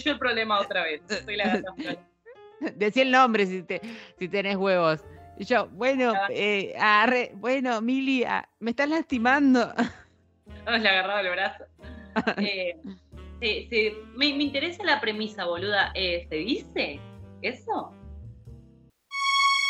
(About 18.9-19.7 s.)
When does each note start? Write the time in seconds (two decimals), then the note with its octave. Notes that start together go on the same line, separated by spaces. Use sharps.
19.10 C#6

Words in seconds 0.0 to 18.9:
yo el problema otra vez. Soy la gata Flora. Decí el nombre si, te, si tenés huevos. Y yo, bueno, Ah. eh, arre- bueno, Mili, ah, me estás lastimando. No, le agarraba el brazo. Eh, me interesa la premisa, boluda. Eh, ¿Se dice eso?